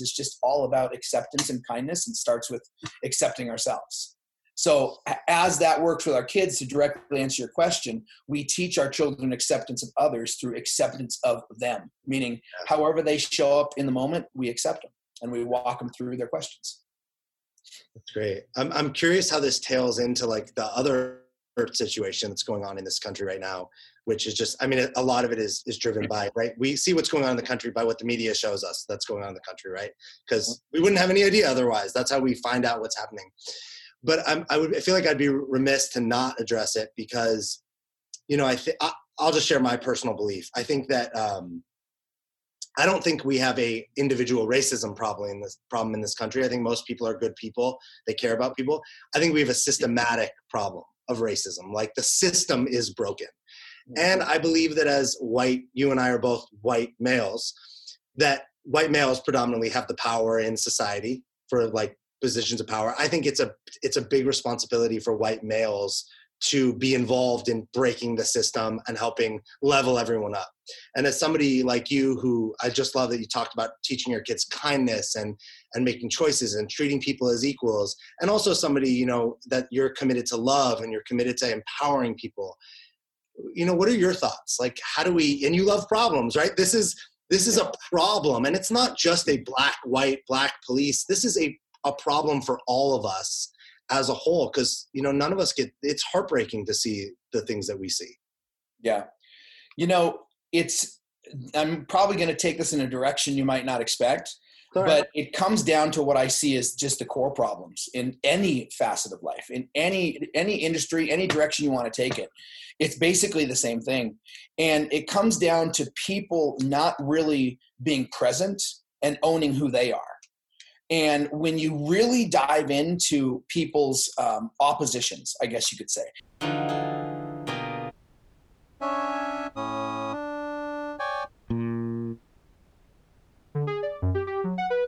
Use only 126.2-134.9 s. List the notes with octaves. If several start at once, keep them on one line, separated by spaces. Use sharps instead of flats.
D3 E3 F3 D#4 F4 F#4
G#4 A4
B2 A#3 F4 G#4 D5 G5
C#4 D4 C#5 E5 G#5
A2 C#4 D#6
D4
C#5 D5 G5 G#5
A#2
D3
G#4
D5
F#2
G4
G4
F#3
F#5
B4